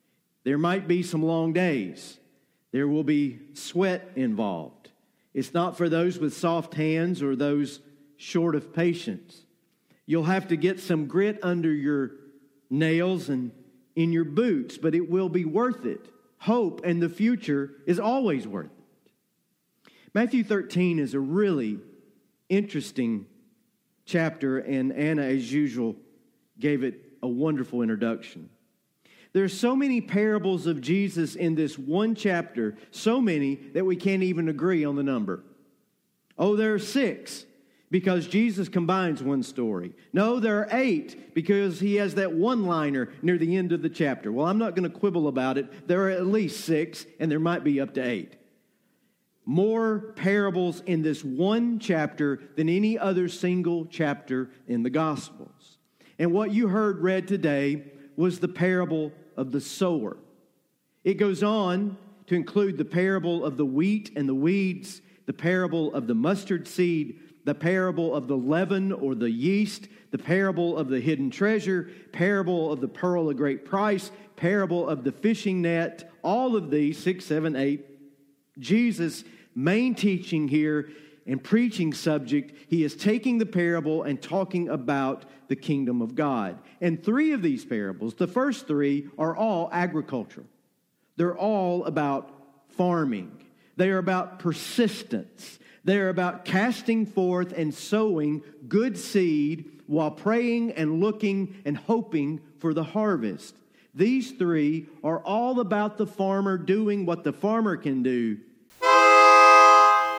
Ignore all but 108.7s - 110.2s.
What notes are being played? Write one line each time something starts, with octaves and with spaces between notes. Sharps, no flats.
E4 G#4 C5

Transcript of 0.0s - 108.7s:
There might be some long days, there will be sweat involved. It's not for those with soft hands or those short of patience. You'll have to get some grit under your nails and in your boots, but it will be worth it. Hope and the future is always worth it. Matthew 13 is a really interesting chapter, and Anna, as usual, gave it a wonderful introduction. There are so many parables of Jesus in this one chapter, so many that we can't even agree on the number. Oh, there are six because Jesus combines one story. No, there are eight because he has that one liner near the end of the chapter. Well, I'm not going to quibble about it. There are at least six, and there might be up to eight. More parables in this one chapter than any other single chapter in the Gospels. And what you heard read today was the parable of the sower. It goes on to include the parable of the wheat and the weeds, the parable of the mustard seed, the parable of the leaven or the yeast, the parable of the hidden treasure, parable of the pearl of great price, parable of the fishing net, all of these, six, seven, eight, Jesus' main teaching here and preaching subject, he is taking the parable and talking about the kingdom of God. And three of these parables, the first three, are all agricultural. They're all about farming. They are about persistence. They are about casting forth and sowing good seed while praying and looking and hoping for the harvest. These three are all about the farmer doing what the farmer can do